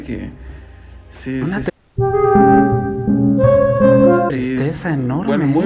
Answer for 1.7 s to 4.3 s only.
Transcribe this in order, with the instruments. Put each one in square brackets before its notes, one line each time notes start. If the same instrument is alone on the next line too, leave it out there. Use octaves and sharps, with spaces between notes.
[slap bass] B2 [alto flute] G4
[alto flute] G#4
G4
[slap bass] G#3 C#4
B2
G#3 C#4
[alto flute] C5
[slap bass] B2 [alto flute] C#5
[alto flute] C#5
[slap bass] G#3 C#4 [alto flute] C5
[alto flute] F4